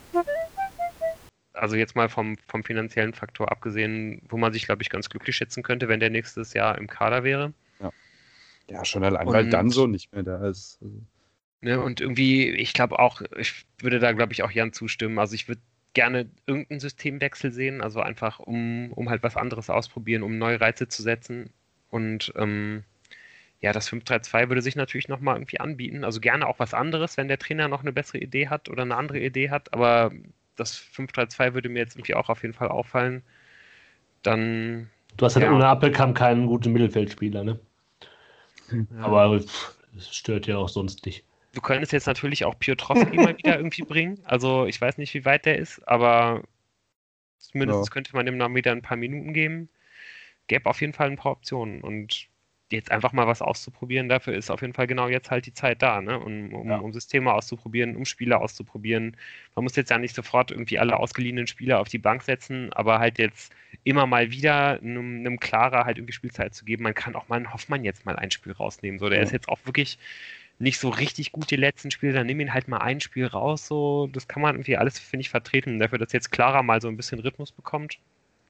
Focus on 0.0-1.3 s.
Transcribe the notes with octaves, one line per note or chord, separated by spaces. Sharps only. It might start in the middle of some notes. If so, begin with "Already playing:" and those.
F4
D5
E5
G5
F5
E5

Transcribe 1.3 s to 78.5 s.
also jetzt mal vom, vom finanziellen Faktor abgesehen, wo man sich, glaube ich, ganz glücklich schätzen könnte, wenn der nächstes Jahr im Kader wäre. Ja, ja schon allein, und, weil dann so nicht mehr da ist. Ne, und irgendwie, ich glaube auch, ich würde da, glaube ich, auch Jan zustimmen. Also ich würde gerne irgendeinen Systemwechsel sehen, also einfach um, um halt was anderes ausprobieren, um neue Reize zu setzen. Und ähm, ja, das 5-3-2 würde sich natürlich nochmal irgendwie anbieten. Also gerne auch was anderes, wenn der Trainer noch eine bessere Idee hat oder eine andere Idee hat. Aber das 5-3-2 würde mir jetzt irgendwie auch auf jeden Fall auffallen. Dann. Du hast halt ja. ohne Appelkamp keinen guten Mittelfeldspieler, ne? Ja. Aber es stört ja auch sonst nicht. Du könntest jetzt natürlich auch Piotrowski mal wieder irgendwie bringen. Also ich weiß nicht, wie weit der ist, aber zumindest ja. könnte man dem noch wieder ein paar Minuten geben. Gäbe auf jeden Fall ein paar Optionen. Und jetzt einfach mal was auszuprobieren, dafür ist auf jeden Fall genau jetzt halt die Zeit da, ne? um, um, ja. um Systeme auszuprobieren, um Spieler auszuprobieren. Man muss jetzt ja nicht sofort irgendwie alle ausgeliehenen Spieler auf die Bank setzen, aber halt jetzt immer mal wieder einem, einem Klarer halt irgendwie Spielzeit zu geben. Man kann auch mal einen Hoffmann jetzt mal ein Spiel rausnehmen. So, der ja. ist jetzt auch wirklich nicht so richtig gut die letzten Spiele, dann nimm ihn halt mal ein Spiel raus. So, das kann man irgendwie alles, finde ich, vertreten. Dafür, dass jetzt Clara mal so ein bisschen Rhythmus bekommt.